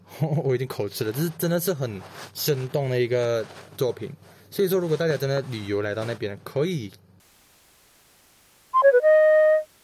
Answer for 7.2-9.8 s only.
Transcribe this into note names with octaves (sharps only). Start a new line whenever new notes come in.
C6
C#5
B4
D#5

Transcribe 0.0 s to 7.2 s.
我已经口吃了，这是真的是很生动的一个作品。所以说，如果大家真的旅游来到那边，可以。